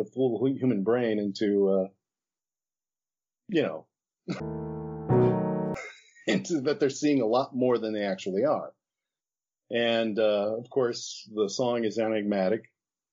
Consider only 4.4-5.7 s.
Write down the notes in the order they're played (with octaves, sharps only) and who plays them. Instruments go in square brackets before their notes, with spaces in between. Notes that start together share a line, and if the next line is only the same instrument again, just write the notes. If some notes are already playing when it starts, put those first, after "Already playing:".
Already playing: [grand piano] D#2 D#3 A3 E4
[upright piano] B2 [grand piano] D#3 F#3 A3 D#4